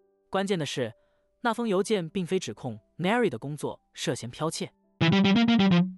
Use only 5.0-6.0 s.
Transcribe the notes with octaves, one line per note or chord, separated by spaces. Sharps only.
E3
G3
G3
A#3
A#3
G3
F3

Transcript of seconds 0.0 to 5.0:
关键的是，那封邮件并非指控 Mary 的工作涉嫌剽窃，